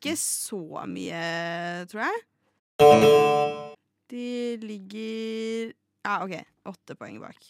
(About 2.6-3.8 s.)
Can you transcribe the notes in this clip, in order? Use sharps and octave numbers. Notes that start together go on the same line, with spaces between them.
D3
A2
D3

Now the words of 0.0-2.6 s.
Ikke så mye, tror jeg.